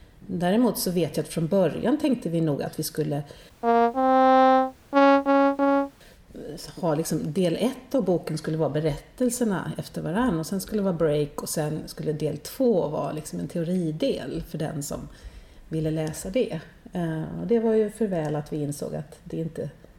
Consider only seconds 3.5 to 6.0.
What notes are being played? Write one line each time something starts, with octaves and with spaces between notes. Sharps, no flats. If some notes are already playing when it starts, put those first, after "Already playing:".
A#3
C4
C#4
C#4
C#4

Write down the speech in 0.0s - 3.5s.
Däremot så vet jag att från början tänkte vi nog att vi skulle